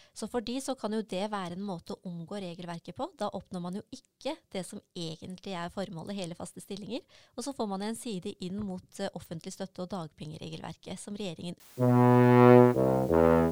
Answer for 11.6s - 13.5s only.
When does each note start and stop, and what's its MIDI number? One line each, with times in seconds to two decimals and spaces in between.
11.80 12.67 47
12.75 13.04 36
13.08 13.47 40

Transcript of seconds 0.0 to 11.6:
Så for de så kan jo det være en måte å omgå regelverket på. Da oppnår man jo ikke det som egentlig er formålet, hele faste stillinger. Og så får man en side inn mot eh, offentlig støtte og dagpengeregelverket som regjeringen